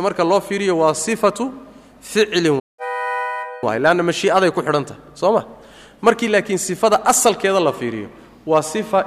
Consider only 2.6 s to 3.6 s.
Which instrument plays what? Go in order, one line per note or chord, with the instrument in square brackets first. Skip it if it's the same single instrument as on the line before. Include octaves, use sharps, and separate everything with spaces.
[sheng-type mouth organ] B4 D#5 G5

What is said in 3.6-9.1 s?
waay leanna mashii'aday ku xidhan tahay soo ma? Markii laakiin sifada asalkeeda la fiiriyo waa sifa